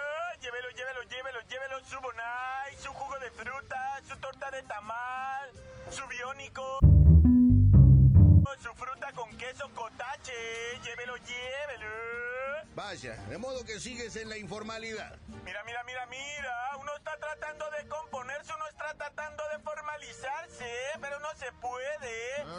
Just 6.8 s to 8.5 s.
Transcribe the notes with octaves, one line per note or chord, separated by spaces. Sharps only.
C#2 F#2 D3
D#2 E3
B3
G1
C2 F#2 C#3
E2 G2 D3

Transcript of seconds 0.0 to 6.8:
llévelo, llévelo, llévelo, llévelo, su bonai, su jugo de fruta, su torta de tamal, su biónico,